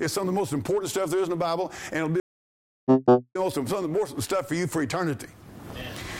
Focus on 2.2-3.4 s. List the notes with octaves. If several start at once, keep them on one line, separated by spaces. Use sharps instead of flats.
C3
B2